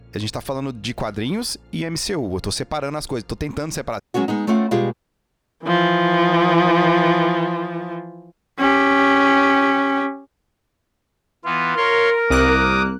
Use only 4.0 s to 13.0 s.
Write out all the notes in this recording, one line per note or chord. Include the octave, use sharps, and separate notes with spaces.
F#3 G#3 B3 C#4 F#4
G#3 B3 D#4
A3 C4 C#4 F4 F#5
B2 G3 G#3 F4 G4 G#4
E3 F3
C#4 G4
E3 B3 F4
A#4 C#5 C6
C2 A#3 D6 D#6 F#6